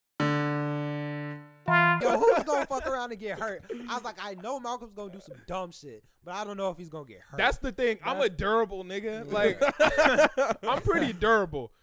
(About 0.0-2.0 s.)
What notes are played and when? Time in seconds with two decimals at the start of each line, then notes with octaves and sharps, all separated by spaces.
0.20 D3
1.68 E3 F4